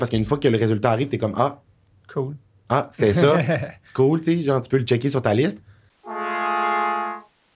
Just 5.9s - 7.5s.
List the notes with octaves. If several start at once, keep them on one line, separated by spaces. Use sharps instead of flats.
G#3 A3 F4 G#4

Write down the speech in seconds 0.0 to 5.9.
Parce qu'une fois que le résultat arrive, t'es comme Ah, Cool. ah, c'était ça. cool, tu sais, genre tu peux le checker sur ta liste.